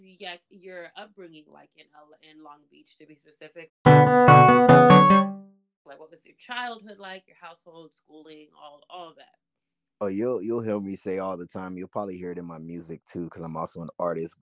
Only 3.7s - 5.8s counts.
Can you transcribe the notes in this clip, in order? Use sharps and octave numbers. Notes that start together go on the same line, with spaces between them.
B2 D3 B3
B3
B2 D3 F#4
B3
C#3 E3 B3
D3 F#3 C#5
G3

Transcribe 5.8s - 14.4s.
Like, what was your childhood like? Your household, schooling, all all that. Oh, you'll you'll hear me say all the time. You'll probably hear it in my music too, because I'm also an artist.